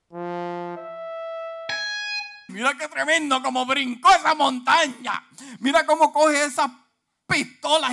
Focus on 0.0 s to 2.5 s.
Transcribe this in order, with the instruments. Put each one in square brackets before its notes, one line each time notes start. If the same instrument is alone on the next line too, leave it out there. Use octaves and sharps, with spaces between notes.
[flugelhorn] F3
E5
[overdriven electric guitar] G#5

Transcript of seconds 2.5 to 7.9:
mira qué tremendo como brincó esa montaña. Mira cómo coge esas pistolas